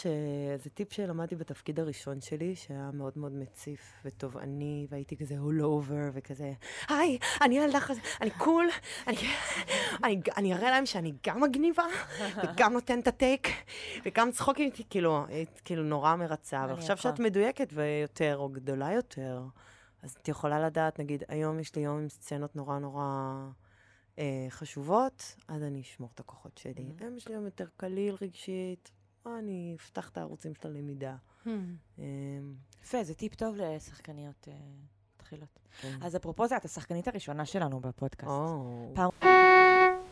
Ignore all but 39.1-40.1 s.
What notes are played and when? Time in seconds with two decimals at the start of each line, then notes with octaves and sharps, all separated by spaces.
39.23 F#4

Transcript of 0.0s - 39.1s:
שזה טיפ שלמדתי בתפקיד הראשון שלי, שהיה מאוד מאוד מציף ותובעני, והייתי כזה all over וכזה, היי, אני ילדה כזה, אני קול, אני, אני, אראה להם שאני גם מגניבה, וגם נותן את הטייק, וגם צחוקים איתי, כאילו, כאילו נורא מרצה. אבל עכשיו. שאת מדויקת ויותר, או גדולה יותר, אז את יכולה לדעת, נגיד, היום יש לי יום עם סצנות נורא נורא אה, חשובות, אז אני אשמור את הכוחות שלי. Mm-hmm. היום יש לי יום יותר קליל רגשית, אני אפתח את הערוצים של הלמידה. Hmm. אה, יפה, זה טיפ טוב לשחקניות אה, מתחילות. כן. אז אפרופו זה, את השחקנית הראשונה שלנו בפודקאסט. או, פעם